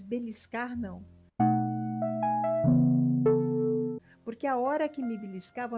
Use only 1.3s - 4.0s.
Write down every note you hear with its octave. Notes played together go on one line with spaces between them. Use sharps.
B2 A3 D#4 F#5
E5
G#5
E5
C#3 E3 B3
A4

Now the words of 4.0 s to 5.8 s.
Porque a hora que me beliscava,